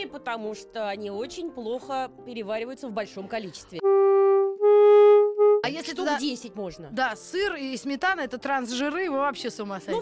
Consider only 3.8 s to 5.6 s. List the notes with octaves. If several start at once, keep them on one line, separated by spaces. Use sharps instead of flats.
G4
G#4
G#4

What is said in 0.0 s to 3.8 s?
потому что они очень плохо перевариваются в большом количестве.